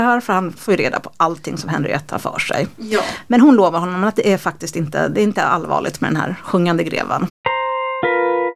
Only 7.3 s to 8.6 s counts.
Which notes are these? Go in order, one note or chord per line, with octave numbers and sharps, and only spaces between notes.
C5 A#5
F4 A#4 B4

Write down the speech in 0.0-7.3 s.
här för han får ju reda på allting som Henriette har för sig. Ja. Men hon lovar honom att det är faktiskt inte, det är inte allvarligt med den här sjungande greven.